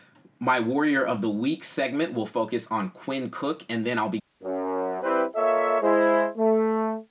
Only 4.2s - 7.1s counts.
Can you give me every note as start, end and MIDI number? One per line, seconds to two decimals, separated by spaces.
4.43 4.99 42
5.02 5.24 55
5.02 5.24 60
5.02 5.24 64
5.02 5.24 71
5.35 5.78 58
5.35 5.78 65
5.35 5.78 69
5.35 5.78 73
5.35 5.78 75
5.35 5.78 76
5.82 6.27 56
5.82 6.27 64
5.82 6.27 72
6.37 6.96 57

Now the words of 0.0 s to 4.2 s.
My Warrior of the Week segment will focus on Quinn Cook, and then I'll be